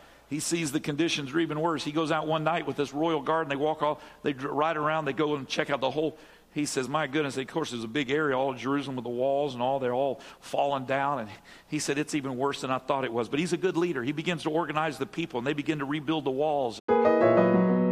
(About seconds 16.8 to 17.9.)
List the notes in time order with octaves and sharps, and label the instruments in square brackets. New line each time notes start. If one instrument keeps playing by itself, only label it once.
[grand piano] A#3 [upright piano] G#4 B4
[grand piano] E4 [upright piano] B4 D#5
[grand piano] A#2 [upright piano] C#5 E5
[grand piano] F#3 [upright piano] B4 D#5
[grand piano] F#3
B3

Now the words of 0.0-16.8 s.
he sees the conditions are even worse. He goes out one night with this royal guard and they walk all, they ride around, they go and check out the whole. He says, My goodness, of course, there's a big area, all of Jerusalem with the walls and all, they're all falling down. And he said, It's even worse than I thought it was. But he's a good leader. He begins to organize the people and they begin to rebuild the walls.